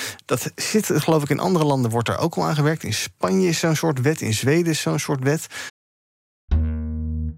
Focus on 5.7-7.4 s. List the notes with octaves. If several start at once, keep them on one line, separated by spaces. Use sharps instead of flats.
D#2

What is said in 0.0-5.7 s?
dat zit, geloof ik, in andere landen wordt er ook al aan gewerkt. In Spanje is zo'n soort wet, in Zweden is zo'n soort wet.